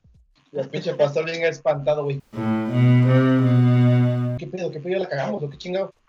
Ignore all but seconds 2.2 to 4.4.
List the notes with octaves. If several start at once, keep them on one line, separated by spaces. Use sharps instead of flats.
A2
B2
C3
B2